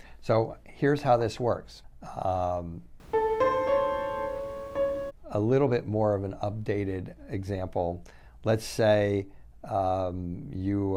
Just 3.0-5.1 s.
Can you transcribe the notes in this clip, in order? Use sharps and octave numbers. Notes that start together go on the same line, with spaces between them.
A4
C5
C#5
C#5